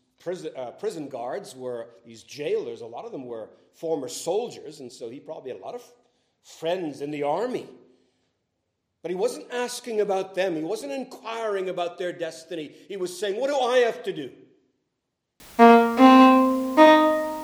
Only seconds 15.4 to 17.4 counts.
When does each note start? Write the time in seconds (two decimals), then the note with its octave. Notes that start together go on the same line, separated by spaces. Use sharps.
15.59 A#3
15.99 C4
16.78 D#4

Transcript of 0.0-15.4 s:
prison, uh, prison guards were, these jailers, a lot of them were former soldiers, and so he probably had a lot of friends in the army. But he wasn't asking about them. He wasn't inquiring about their destiny. He was saying, What do I have to do